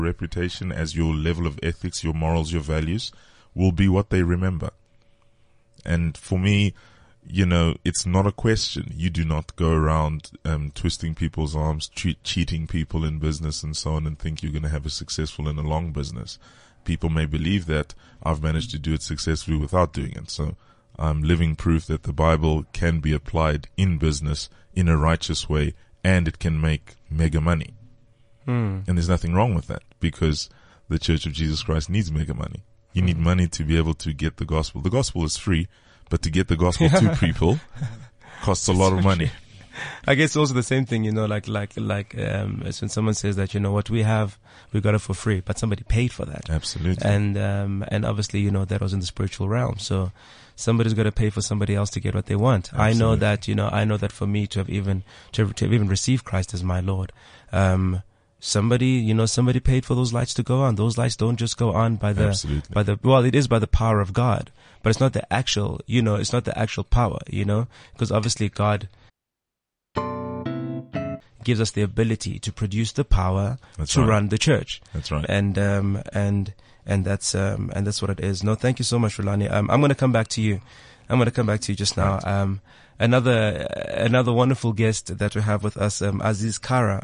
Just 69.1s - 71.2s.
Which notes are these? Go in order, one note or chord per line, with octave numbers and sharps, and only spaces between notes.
F#2 B2 A4 D5 C6
A2 C3 B3 E4
E2 G2 C#3 E5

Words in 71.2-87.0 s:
gives us the ability to produce the power That's to right. run the church. That's right. And, um, and, and that's, um, and that's what it is. No, thank you so much, Rhulani. Um, I'm going to come back to you. I'm going to come back to you just now. Um, another, another wonderful guest that we have with us, um, Azziz Kara.